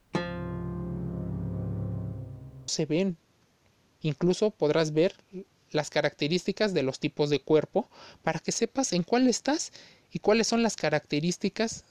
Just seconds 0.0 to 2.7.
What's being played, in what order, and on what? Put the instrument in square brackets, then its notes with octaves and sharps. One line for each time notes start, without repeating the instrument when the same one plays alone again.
[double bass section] C#2 G#2 C3 [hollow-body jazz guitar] F3